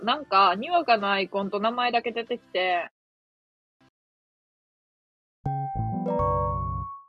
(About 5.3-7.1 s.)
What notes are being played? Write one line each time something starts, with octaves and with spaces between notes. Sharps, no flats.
C#3 G5
A1 A2
F3 G3 B3
B4 D5 A#5
B1 F#2 C#3 C#6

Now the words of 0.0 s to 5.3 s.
なんか、にわかのアイコンと名前だけ出てきて、